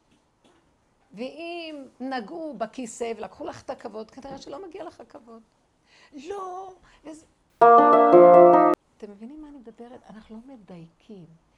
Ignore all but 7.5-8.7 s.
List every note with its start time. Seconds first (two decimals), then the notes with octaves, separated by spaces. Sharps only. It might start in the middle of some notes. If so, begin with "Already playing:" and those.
7.61 A#3
7.78 D4
7.93 E5
8.12 F3
8.34 E5
8.53 D#4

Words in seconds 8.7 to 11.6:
אתם מבינים מה אני מדברת? אנחנו לא מדייקים.